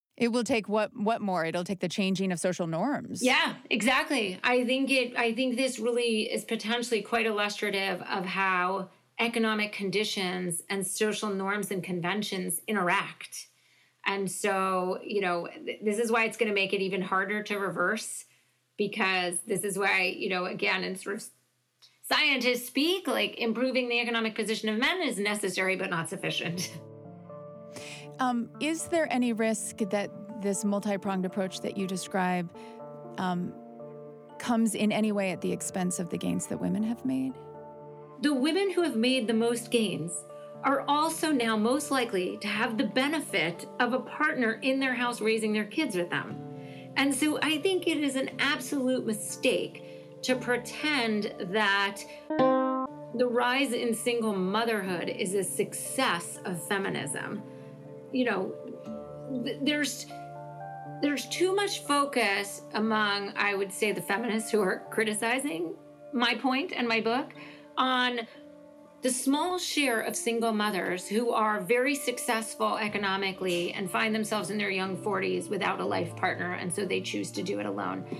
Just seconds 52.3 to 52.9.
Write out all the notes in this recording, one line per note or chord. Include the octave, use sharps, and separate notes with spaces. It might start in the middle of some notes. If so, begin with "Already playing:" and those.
Already playing: D#4
C4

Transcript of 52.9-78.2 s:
the rise in single motherhood is a success of feminism. You know, there's there's too much focus among i would say the feminists who are criticizing my point and my book on the small share of single mothers who are very successful economically and find themselves in their young 40s without a life partner and so they choose to do it alone.